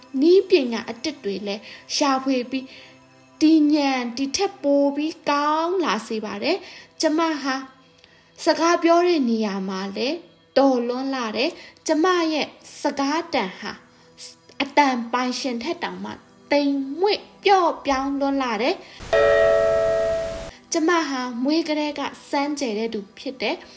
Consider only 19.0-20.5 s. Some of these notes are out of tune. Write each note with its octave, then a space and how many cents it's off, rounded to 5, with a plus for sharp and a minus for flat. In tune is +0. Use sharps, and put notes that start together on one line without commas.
A4 -5 C#5 +40 E5 +0